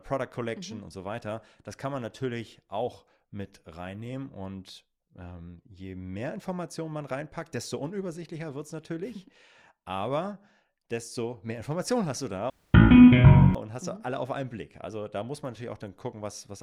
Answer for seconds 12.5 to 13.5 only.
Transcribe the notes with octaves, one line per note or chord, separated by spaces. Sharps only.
A1
B3
B2
F#1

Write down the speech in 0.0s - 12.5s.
Product Collection mhm. und so weiter. Das kann man natürlich auch mit reinnehmen und ähm, je mehr Informationen man reinpackt, desto unübersichtlicher wird es natürlich. aber desto mehr Informationen hast du da